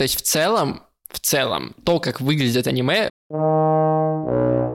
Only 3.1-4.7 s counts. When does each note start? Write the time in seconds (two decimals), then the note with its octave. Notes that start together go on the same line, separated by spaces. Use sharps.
3.32 D#3
4.24 B1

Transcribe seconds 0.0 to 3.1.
есть в целом в целом, то, как выглядит аниме,